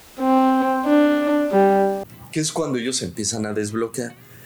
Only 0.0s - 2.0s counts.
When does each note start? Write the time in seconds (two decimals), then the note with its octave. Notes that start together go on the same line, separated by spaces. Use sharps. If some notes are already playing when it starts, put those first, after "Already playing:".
0.20 C4
0.86 D4
1.51 G3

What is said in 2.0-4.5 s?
que es cuando ellos empiezan a desbloquear